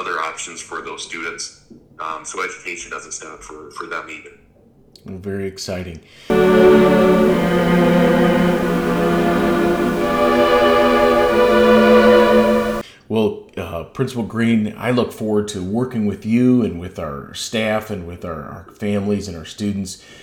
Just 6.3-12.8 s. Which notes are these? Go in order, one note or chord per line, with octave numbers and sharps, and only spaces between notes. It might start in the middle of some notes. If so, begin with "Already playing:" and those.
Already playing: D3 F#3 A3 D4
F3 G#3 B3
F3 G#3 B3 D4 F4
B3 F4 G#4 D5
A3 F4 B4 D5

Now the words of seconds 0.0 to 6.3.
other options for those students um, so education doesn't stop for, for them either. Very exciting.